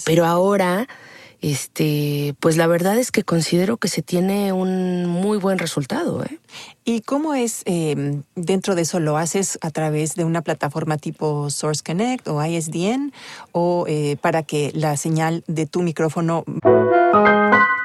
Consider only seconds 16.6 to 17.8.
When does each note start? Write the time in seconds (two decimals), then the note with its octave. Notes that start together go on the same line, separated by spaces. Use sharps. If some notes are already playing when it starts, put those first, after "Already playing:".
16.65 A2 E4 F#4 B4
16.90 F4
17.13 G#3 D#6
17.25 G6 C7
17.52 C6 F#6 B6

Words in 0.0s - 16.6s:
Pero ahora, este, pues la verdad es que considero que se tiene un muy buen resultado, ¿eh? ¿Y cómo es eh, dentro de eso? ¿Lo haces a través de una plataforma tipo Source Connect o ISDN o eh, para que la señal de tu micrófono